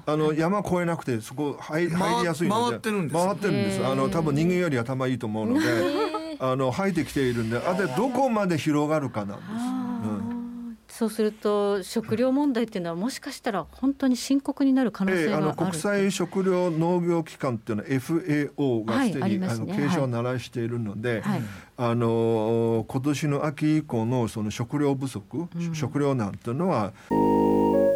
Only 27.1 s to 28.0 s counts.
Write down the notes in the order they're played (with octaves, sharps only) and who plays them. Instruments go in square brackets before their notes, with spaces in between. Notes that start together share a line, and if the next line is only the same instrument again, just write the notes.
[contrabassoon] G#1 [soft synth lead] A#5
[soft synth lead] C#5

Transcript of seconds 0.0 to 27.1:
あの山越えなくてそこ入入りやすいので。回ってるんですね。回ってるんです。あの多分人間より頭いいと思うのであの入ってきているんであでどこまで広がるかなんです。うんそうすると、食料問題っていうのは、もしかしたら本当に深刻になる可能ええあ性がある、の国際食糧農業機関っていうのは FAO がすでに、はいね。あの警鐘を鳴らしているので、はい。あの今年の秋以降のその食料不足、食料難というのは